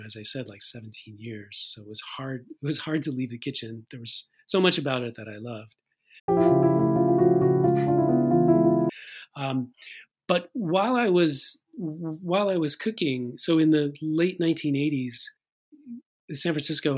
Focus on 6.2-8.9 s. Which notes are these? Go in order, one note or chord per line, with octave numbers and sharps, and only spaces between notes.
F3 G4
E4
F4
C#3
E4
A3
E4
C#3 F4
F4
F3 F#4
C#3 F#4
G#3 F4
D4 F4
E4
B3
E3 F4
E4
G#3
F4